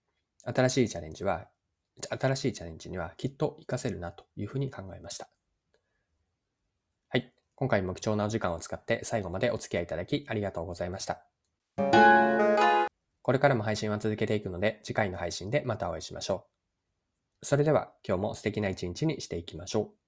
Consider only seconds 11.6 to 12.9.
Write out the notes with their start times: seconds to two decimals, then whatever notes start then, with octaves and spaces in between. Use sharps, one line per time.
11.78 C#3 G3
11.93 A3 F4 F#4 G#5
12.39 G#3
12.57 F4 G#4 B4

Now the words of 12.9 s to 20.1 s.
これからも配信は続けていくので、次回の配信でまたお会いしましょう。それでは今日も素敵な一日にしていきましょう。